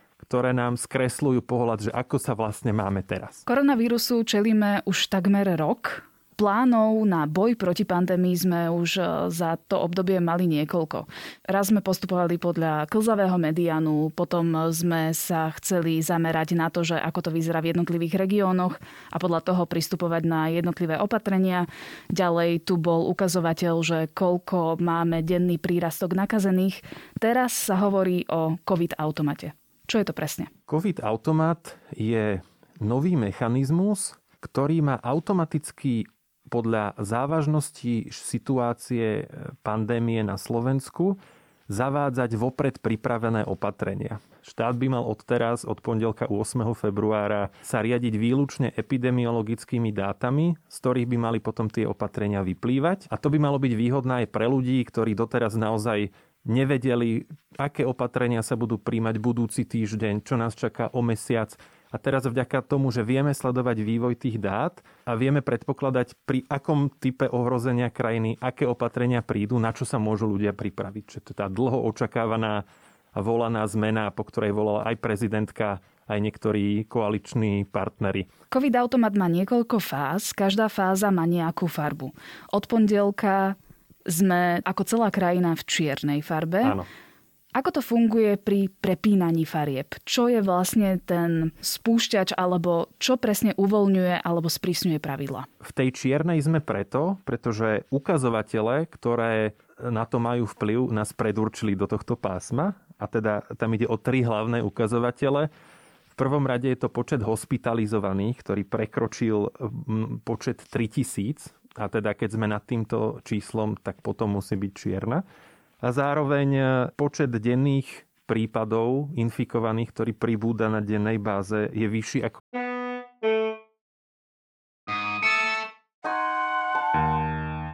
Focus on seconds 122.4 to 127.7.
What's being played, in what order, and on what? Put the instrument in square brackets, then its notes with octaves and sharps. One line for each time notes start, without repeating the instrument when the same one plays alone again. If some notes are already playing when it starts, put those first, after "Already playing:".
[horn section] B3
A3
[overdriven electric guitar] G#2 [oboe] D#6
[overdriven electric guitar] A4 E5 [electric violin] E6 A6 [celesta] C#7
[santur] D#4 G#5 C#6 [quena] F#5 [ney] C6
[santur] A5
[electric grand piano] D#2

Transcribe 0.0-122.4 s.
ktoré nám skresľujú pohľad, že ako sa vlastne máme teraz. Koronavírusu čelíme už takmer rok. Plánov na boj proti pandémii sme už e, za to obdobie mali niekoľko. Raz sme postupovali podľa klzavého medianu, potom sme sa chceli zamerať na to, že ako to vyzerá v jednotlivých regiónoch a podľa toho pristupovať na jednotlivé opatrenia. Ďalej tu bol ukazovateľ, že koľko máme denný prírastok nakazených. Teraz sa hovorí o COVID-automate. Čo je to presne? COVID automat je nový mechanizmus, ktorý má automaticky podľa závažnosti situácie pandémie na Slovensku zavádzať vopred pripravené opatrenia. Štát by mal odteraz, od pondelka 8. februára, sa riadiť výlučne epidemiologickými dátami, z ktorých by mali potom tie opatrenia vyplývať. A to by malo byť výhodné aj pre ľudí, ktorí doteraz naozaj nevedeli, aké opatrenia sa budú príjmať budúci týždeň, čo nás čaká o mesiac. A teraz vďaka tomu, že vieme sledovať vývoj tých dát a vieme predpokladať, pri akom type ohrozenia krajiny, aké opatrenia prídu, na čo sa môžu ľudia pripraviť. Čiže to je tá dlho očakávaná a volaná zmena, po ktorej volala aj prezidentka, aj niektorí koaliční partnery. COVID-automat má niekoľko fáz, každá fáza má nejakú farbu. Od pondelka sme ako celá krajina v čiernej farbe. Áno. Ako to funguje pri prepínaní farieb? Čo je vlastne ten spúšťač alebo čo presne uvoľňuje alebo sprísňuje pravidla? V tej čiernej sme preto, pretože ukazovatele, ktoré na to majú vplyv, nás predurčili do tohto pásma a teda tam ide o tri hlavné ukazovatele. V prvom rade je to počet hospitalizovaných, ktorý prekročil počet 3000 a teda keď sme nad týmto číslom, tak potom musí byť čierna. A zároveň e, počet denných prípadov infikovaných, ktorý pribúda na dennej báze, je vyšší ako